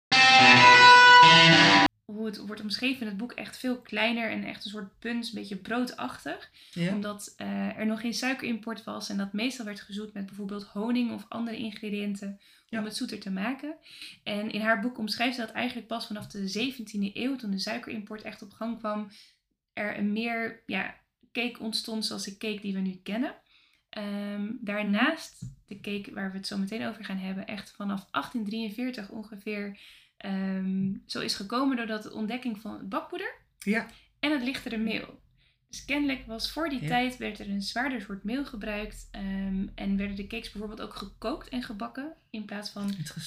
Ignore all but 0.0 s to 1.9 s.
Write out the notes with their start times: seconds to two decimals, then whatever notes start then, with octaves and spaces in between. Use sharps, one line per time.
0.12 C4
0.39 B2
0.57 B4
0.74 B4
1.23 E3
1.52 G2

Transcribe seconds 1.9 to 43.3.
hoe het wordt omschreven in het boek, echt veel kleiner en echt een soort punt, een beetje broodachtig. Ja. Omdat uh, er nog geen suikerimport was en dat meestal werd gezoet met bijvoorbeeld honing of andere ingrediënten om het zoeter te maken. En in haar boek omschrijft ze dat eigenlijk pas vanaf de 17e eeuw, toen de suikerimport echt op gang kwam, er een meer ja, cake ontstond zoals de cake die we nu kennen. Ehm, daarnaast de cake waar we het zo meteen over gaan hebben, echt vanaf 1843 ongeveer ehm, zo is gekomen doordat de ontdekking van het bakpoeder Ja. en het lichtere meel. Dus kennelijk was voor die Ja. tijd werd er een zwaarder soort meel gebruikt ehm, en werden de cakes bijvoorbeeld ook gekookt en gebakken in plaats van